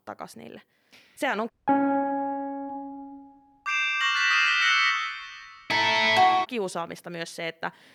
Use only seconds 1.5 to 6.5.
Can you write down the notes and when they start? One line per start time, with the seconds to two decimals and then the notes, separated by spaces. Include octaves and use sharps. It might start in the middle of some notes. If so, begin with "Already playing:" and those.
1.68 C#4 G#5
3.66 D6 G6 C7 D7 E7 F7
4.01 C#6 F6 A#6 E7 F#7
4.14 F#6 A6 B6 E7 F#7
4.31 D#6 F6 A6 C7 D#7 E7
4.44 D6 G6 A#6 B6 G7
4.61 E6 F#6 A#6 C#7 E7 F#7
5.71 E4 A4 A#5
6.16 F#4